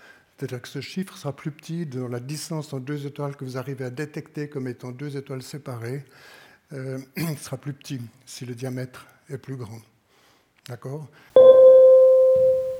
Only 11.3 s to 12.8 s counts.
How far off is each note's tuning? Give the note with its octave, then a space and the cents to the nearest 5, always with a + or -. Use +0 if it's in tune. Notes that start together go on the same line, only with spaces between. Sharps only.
C5 -10